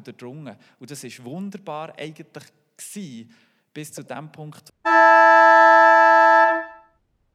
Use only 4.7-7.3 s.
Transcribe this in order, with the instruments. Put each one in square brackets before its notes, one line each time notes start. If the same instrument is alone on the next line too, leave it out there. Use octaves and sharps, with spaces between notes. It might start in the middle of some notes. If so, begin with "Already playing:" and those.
[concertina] E4 A5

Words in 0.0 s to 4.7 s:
und erdrungen. Und das war wunderbar eigentlich gewesen, bis zu dem Punkt,